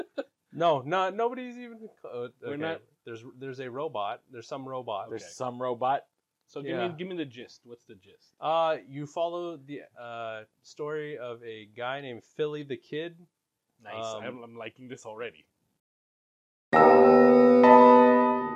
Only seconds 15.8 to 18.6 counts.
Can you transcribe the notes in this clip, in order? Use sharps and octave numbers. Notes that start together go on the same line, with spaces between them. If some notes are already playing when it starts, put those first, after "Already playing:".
D#2 B3 E6 A#6
D#5 A5 B5